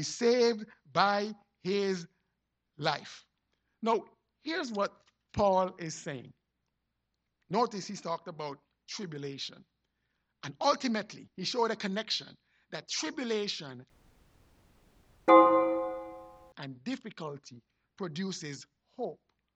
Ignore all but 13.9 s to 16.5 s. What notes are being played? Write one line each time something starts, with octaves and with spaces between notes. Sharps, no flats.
E4 C5 F#5 G#5 C6 D#6